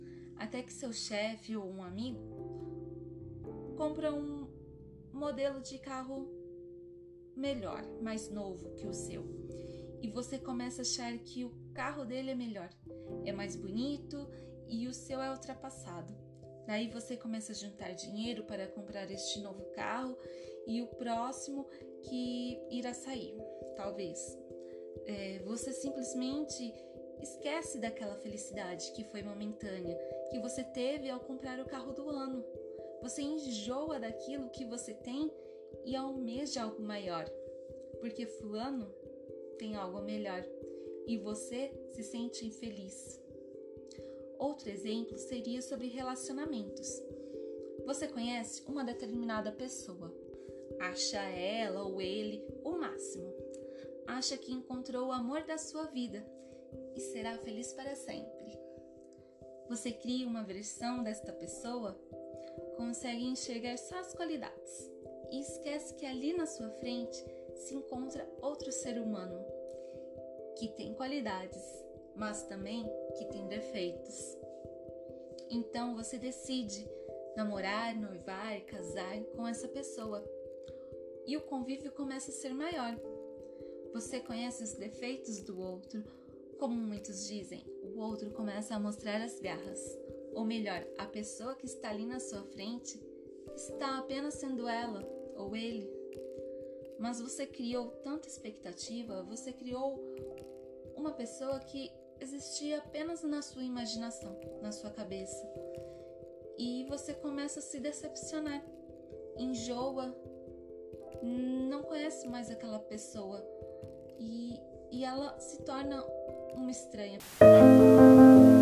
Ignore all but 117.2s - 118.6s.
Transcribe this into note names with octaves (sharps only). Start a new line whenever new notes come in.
A2 D#5
C4
A3
C4
C4
A2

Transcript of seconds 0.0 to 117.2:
até que seu chefe ou um amigo compra um modelo de carro melhor, mais novo que o seu. E você começa a achar que o carro dele é melhor, é mais bonito e o seu é ultrapassado. Daí você começa a juntar dinheiro para comprar este novo carro e o próximo que irá sair, talvez. É, você simplesmente esquece daquela felicidade que foi momentânea, que você teve ao comprar o carro do ano. Você enjoa daquilo que você tem e almeja algo maior, porque Fulano tem algo melhor e você se sente infeliz. Outro exemplo seria sobre relacionamentos. Você conhece uma determinada pessoa, acha ela ou ele o máximo, acha que encontrou o amor da sua vida e será feliz para sempre. Você cria uma versão desta pessoa, consegue enxergar só as qualidades e esquece que ali na sua frente se encontra outro ser humano que tem qualidades, mas também que tem defeitos. Então você decide namorar, noivar, casar com essa pessoa e o convívio começa a ser maior. Você conhece os defeitos do outro, como muitos dizem, o outro começa a mostrar as garras. Ou melhor, a pessoa que está ali na sua frente está apenas sendo ela ou ele. mas você criou tanta expectativa, você criou uma pessoa que existia apenas na sua imaginação, na sua cabeça. E você começa a se decepcionar, enjoa, não conhece mais aquela pessoa e, e ela se torna uma estranha